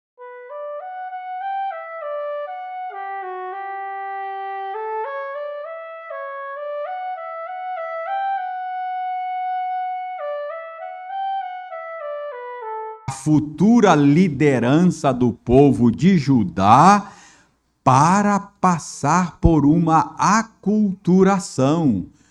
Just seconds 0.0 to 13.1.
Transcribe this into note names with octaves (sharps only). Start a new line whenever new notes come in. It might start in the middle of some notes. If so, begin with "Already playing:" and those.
B4
D5
F#5
F#5
G5
E5
D5
F#5
G4
F#4
G4
A4
C#5
D5
E5
C#5
D5
F#5
E5
F#5
E5
G5
F#5
D5
E5
F#5
G5
F#5
E5
D5
B4
A4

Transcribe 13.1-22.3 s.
futura liderança do povo de Judá, para passar por uma aculturação.